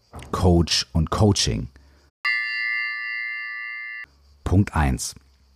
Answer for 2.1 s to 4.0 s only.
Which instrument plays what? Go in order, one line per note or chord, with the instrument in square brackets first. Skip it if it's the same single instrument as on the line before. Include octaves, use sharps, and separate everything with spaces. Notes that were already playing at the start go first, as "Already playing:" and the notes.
[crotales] D6 A6 B6 C7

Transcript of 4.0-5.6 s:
Punkt eins.